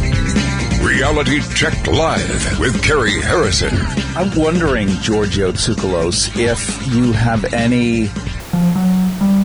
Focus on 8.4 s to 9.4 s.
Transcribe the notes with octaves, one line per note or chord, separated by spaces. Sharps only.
F3
F#3
G3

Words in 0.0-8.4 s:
Reality Check Live with Cary Harrison. I'm wondering, Giorgio Tsoukalos, if you have any,